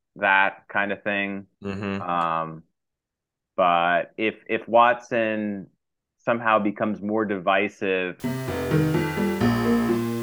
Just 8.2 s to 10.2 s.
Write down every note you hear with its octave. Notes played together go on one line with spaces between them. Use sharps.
C3
F1
D#3
F2
G3
A#1
A#3
A#2